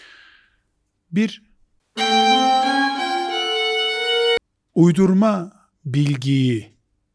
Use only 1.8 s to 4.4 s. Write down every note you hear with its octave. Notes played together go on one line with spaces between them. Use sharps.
A3 G5
C4
C#4 G#5
F4 G5
A4 F#5
A#4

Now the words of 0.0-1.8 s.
Bir,